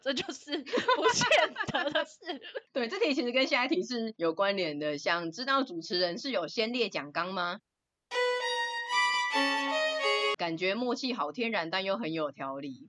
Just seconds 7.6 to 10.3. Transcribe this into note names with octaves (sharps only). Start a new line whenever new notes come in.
B4
A#5
B5 D6
C#4 A5
D#5
G#4 C#5